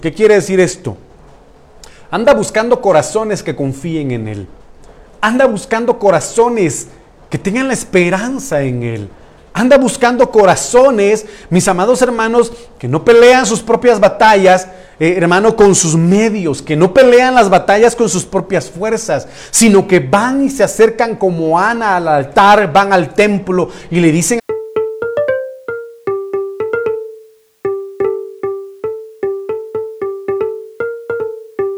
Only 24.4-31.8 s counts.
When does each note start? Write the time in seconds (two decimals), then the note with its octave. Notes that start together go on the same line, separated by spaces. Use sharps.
24.49 A4
24.76 A4
25.02 A#4
25.17 D5
25.28 C5
25.68 A#4
26.07 G4
26.33 G4
26.60 A4
26.73 A#4
26.86 A4
27.65 G4
28.00 G4
28.05 A4
28.43 G4
28.84 A4
29.23 G4
29.49 A4
29.75 A4
30.02 G4
30.28 G4
30.41 A4
30.80 A#4
31.10 A#4
31.20 A4
31.59 G4